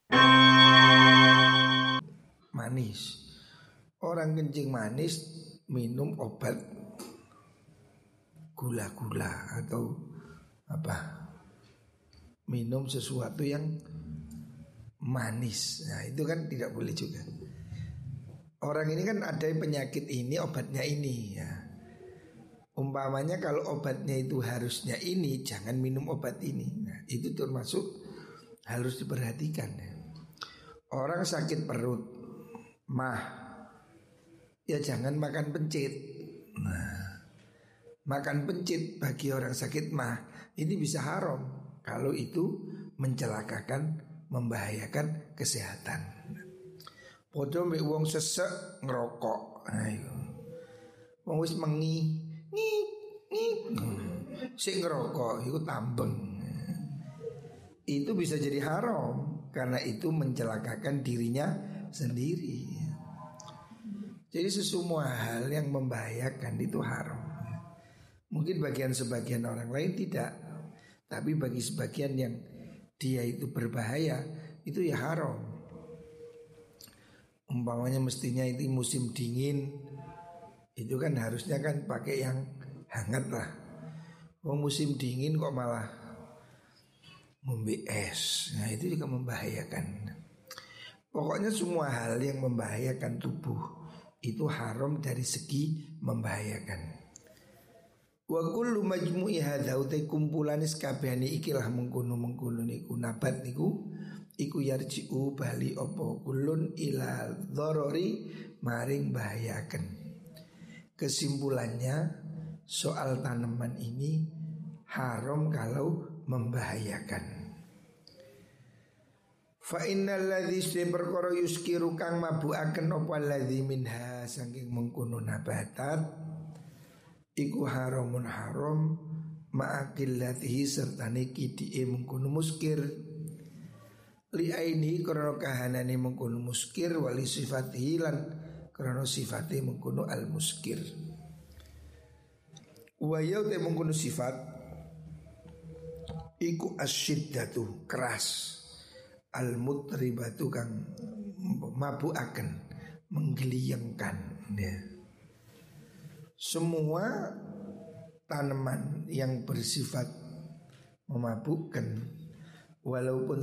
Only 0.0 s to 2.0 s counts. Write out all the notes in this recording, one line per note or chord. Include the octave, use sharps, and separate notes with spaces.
C3 C4 C#6 G6